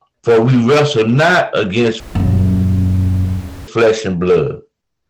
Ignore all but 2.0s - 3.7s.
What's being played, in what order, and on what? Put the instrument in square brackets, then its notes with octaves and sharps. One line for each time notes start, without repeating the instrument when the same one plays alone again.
[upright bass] D#1 F#2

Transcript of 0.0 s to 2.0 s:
For we wrestle not against